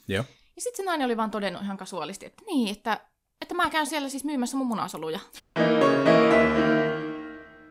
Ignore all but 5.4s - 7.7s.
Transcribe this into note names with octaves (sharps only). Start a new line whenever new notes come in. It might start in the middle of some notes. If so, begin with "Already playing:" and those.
E3 A#3 D#4
C#3 C#5
E3 A#3 E4 D#5
D#2 E5
D#3 A#3